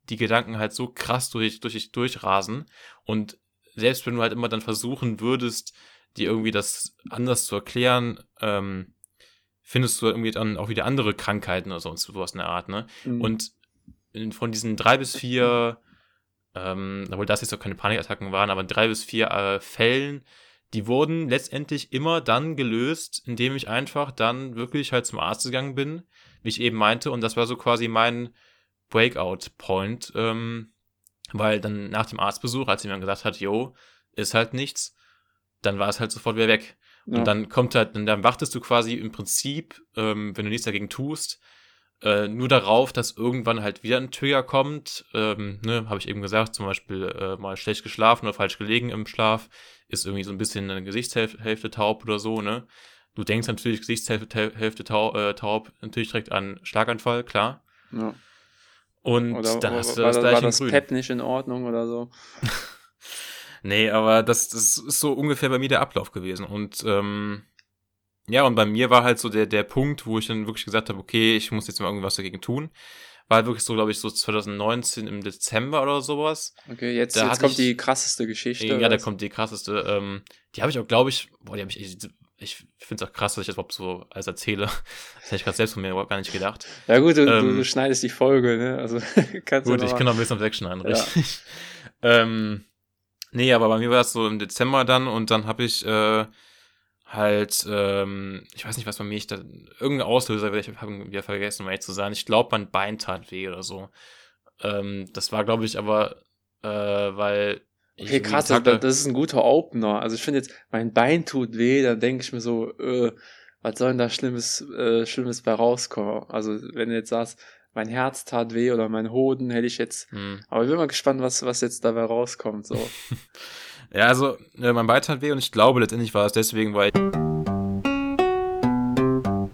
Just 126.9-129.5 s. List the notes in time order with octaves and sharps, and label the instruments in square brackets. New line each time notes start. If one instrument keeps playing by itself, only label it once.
[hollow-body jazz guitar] G3
D#2
G2
C#4
F#4
B2
C3
G2